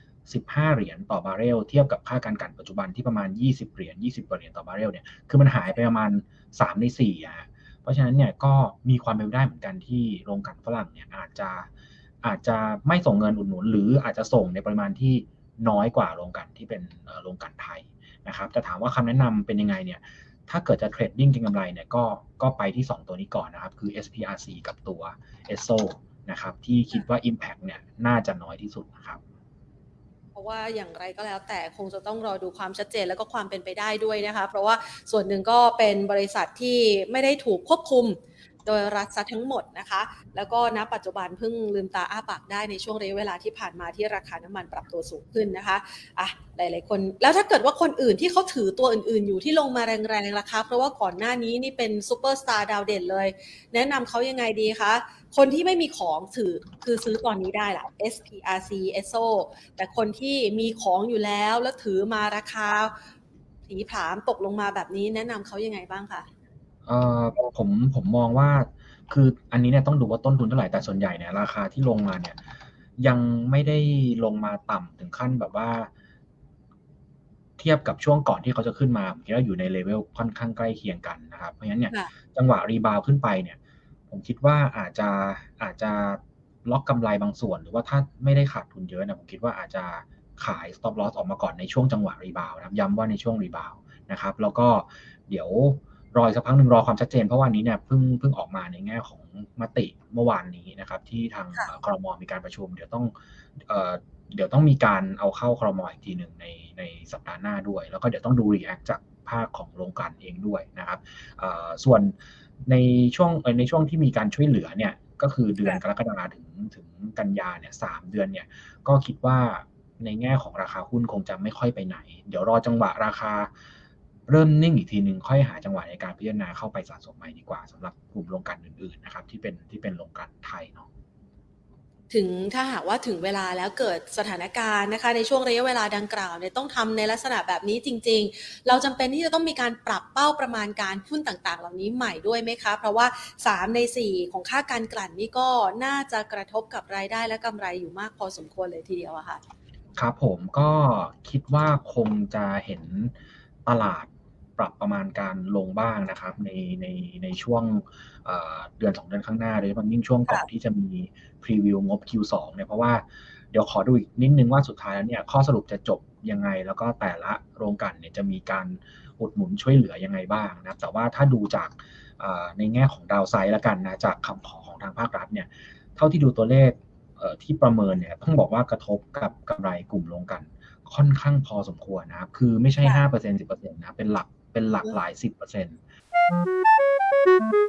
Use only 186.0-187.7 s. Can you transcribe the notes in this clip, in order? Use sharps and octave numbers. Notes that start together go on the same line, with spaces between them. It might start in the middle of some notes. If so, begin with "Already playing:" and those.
F5
F3
F#4
A5
C#5
G5
C#5
F#4
A3
G#4